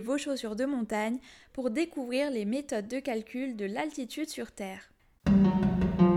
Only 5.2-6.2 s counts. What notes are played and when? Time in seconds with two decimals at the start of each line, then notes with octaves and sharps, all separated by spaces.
5.26 G3
5.44 F#3
5.63 F#3
5.81 F#3
5.99 F3